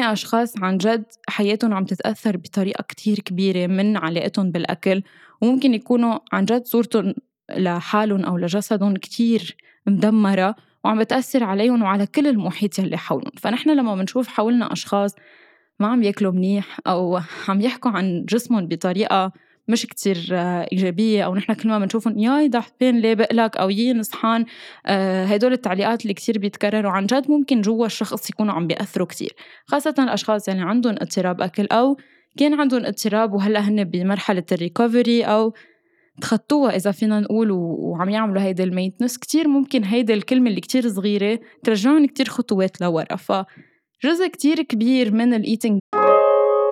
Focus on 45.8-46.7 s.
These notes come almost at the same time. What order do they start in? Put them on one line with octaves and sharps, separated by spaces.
G#4 C5 C#5 D#5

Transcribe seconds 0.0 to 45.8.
أشخاص عن جد حياتهم عم تتأثر بطريقة كتير كبيرة من علاقتهم بالأكل. وممكن يكونوا عن جد صورتهم لحالهم أو لجسدهم كتير مدمرة وعم بتأثر عليهم وعلى كل المحيط يلي حولهم. فنحن لما بنشوف حولنا أشخاص ما عم ياكلوا منيح أو عم يحكوا عن جسمهم بطريقة مش كتير إيجابية أو نحن كل ما بنشوفهم يي ضعفان ليه بقلك أو يي نصحان. آه، هدول التعليقات اللي كتير بيتكرروا عن جد ممكن جوا الشخص يكونوا عم بيأثروا كتير. خاصة الأشخاص يعني عندهم اضطراب أكل أو كان عندهم اضطراب وهلأ هن بمرحلة ال recovery أو تخطوها إذا فينا نقول وعم يعملوا هيدي ال maintenance كتير ممكن هيدي الكلمة اللي كتير صغيرة ترجعهم كتير خطوات لورا. ف جزء كتير كبير من ال